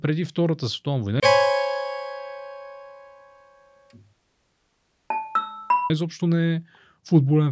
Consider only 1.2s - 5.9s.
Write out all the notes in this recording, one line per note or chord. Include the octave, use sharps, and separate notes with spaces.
C5 C#5 G#5 B5
A5
E6
B5